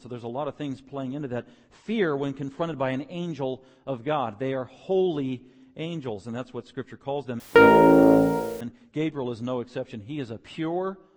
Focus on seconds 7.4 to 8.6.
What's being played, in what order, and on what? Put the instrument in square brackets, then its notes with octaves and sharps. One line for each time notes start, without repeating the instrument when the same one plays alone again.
[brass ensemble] A1 [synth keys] A#4